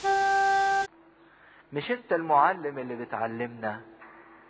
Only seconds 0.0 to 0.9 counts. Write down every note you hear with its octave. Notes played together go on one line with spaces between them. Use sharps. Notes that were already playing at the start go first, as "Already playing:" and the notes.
G4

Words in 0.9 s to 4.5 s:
مش أنت المعلم اللي بتعلمنا.